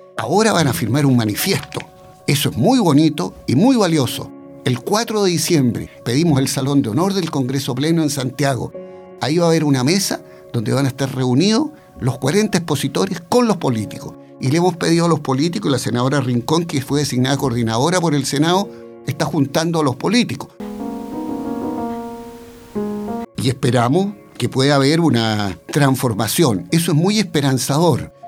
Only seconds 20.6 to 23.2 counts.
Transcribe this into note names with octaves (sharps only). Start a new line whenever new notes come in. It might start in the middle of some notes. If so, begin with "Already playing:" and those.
Already playing: G#3 B3
A#3 C#4
B3 D#4
A#3 C#4
A#3 C#4
B3 D#4
A#3
G#3
A#3